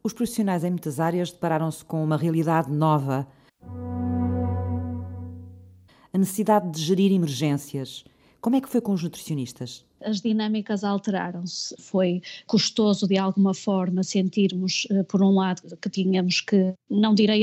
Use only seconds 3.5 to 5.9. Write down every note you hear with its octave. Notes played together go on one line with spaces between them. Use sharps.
F#2 B3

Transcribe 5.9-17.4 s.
a necessidade de gerir emergências Como é que foi com os nutricionistas? as dinâmicas alteraram-se. Foi custoso, de alguma forma, sentirmos, eh, por um lado, que tínhamos que, não direi